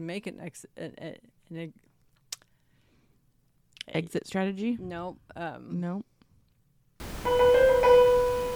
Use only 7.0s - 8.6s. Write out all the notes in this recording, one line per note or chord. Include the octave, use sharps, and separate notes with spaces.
B4
B4
C5
B4
B4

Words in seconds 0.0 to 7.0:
make an ex an, an, an exit strategy no um no